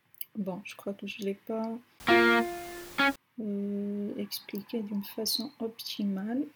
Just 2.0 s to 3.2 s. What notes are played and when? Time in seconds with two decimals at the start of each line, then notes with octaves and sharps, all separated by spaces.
2.08 A#3 F4
2.99 C#4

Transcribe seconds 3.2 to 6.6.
euh, expliqué d'une façon optimale.